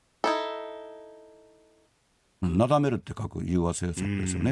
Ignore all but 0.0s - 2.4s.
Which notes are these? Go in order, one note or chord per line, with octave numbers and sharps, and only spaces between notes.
D#4 E4 A4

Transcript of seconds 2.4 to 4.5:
なだめるって書く融和政策ですよね。